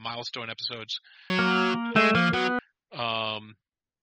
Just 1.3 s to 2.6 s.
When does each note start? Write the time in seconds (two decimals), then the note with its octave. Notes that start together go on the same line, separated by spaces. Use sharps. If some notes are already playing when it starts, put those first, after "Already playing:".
Already playing: F#3
1.39 A#3
1.96 G#3 A3
2.15 F3 A#3
2.34 F#3 B3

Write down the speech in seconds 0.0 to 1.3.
milestone episodes.